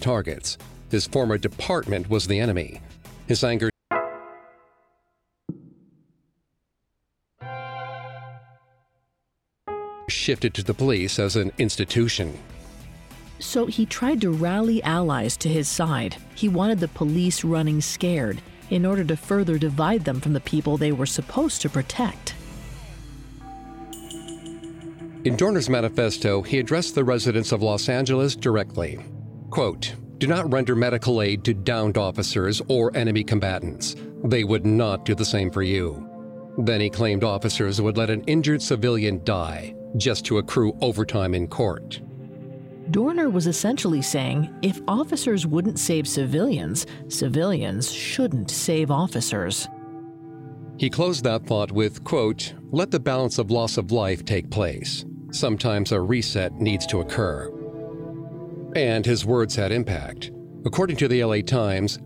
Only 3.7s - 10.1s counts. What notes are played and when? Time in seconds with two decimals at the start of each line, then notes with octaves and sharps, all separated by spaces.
3.91 F4 G#4 B4 E5
7.41 B2 C5 F5 G5
9.68 G#4